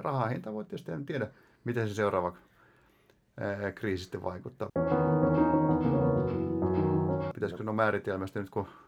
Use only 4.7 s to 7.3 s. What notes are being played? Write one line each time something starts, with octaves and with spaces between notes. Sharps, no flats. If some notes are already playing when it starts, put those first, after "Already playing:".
E2 C#4
D#3 B3
D#3
E2 C#4
D#3 D#4
D#3 C#4
E2 B3
C#3 A#3
C#4
E2 B3
F#2
E3
E3
F#2
D#3
D#3
C#4